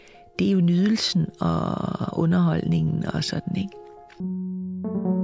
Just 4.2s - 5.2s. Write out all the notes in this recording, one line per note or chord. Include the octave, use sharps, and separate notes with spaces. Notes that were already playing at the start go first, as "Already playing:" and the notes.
Already playing: F#3
A3
G3
F#3